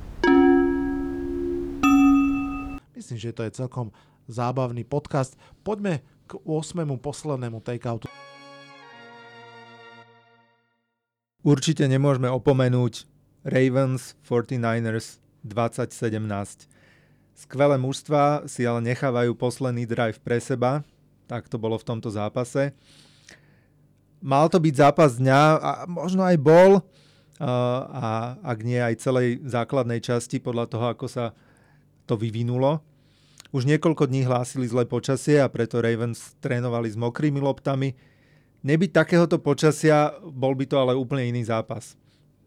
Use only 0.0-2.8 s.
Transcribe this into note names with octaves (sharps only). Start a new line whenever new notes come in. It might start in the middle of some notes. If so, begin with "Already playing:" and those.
C#4 F4
C#4 D#6 E7